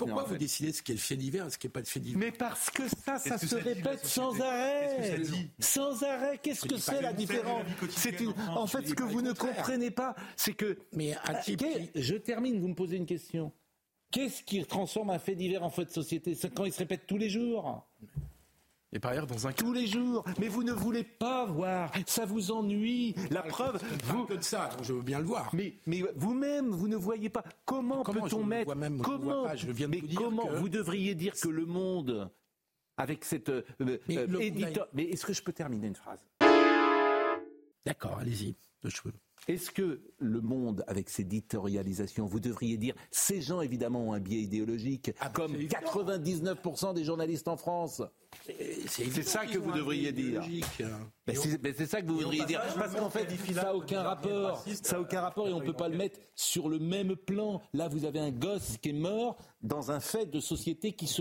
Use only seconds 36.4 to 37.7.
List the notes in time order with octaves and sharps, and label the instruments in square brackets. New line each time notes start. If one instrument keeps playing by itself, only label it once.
[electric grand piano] D4 E4 F4 G#4 A4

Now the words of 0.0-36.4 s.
pourquoi en vous décidez ce qui est le fait divers et ce qui n'est pas le fait divers? Mais parce que ça, ça que se ça répète sans arrêt. Sans arrêt. Qu'est-ce que c'est la différence C'est une- en fait, ce que vous ne comprenez pas, c'est que. Mais qui- Je termine. Vous me posez une question. Qu'est-ce qui transforme un fait divers en fait de société C'est quand il se répète tous les jours? Et par ailleurs, dans un Tous les jours. Mais vous ne voulez pas voir. Ça vous ennuie. La preuve, vous vous. que de ça, je veux bien le voir. Mais, mais vous-même, vous ne voyez pas. Comment, peut-on mettre vois même, Comment je viens de Mais vous dire comment que- Vous devriez dire que le monde, avec cette euh, Mais euh, édito- Mais est-ce que je peux terminer une phrase?